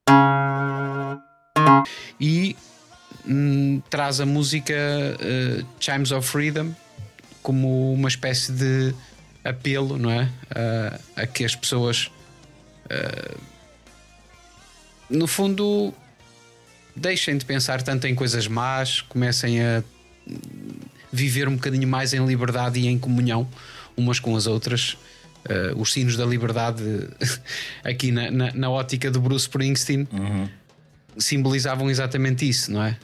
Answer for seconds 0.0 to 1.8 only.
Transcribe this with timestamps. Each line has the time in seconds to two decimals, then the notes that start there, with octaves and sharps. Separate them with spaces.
0.07 C#3
1.56 D#3
1.66 C#3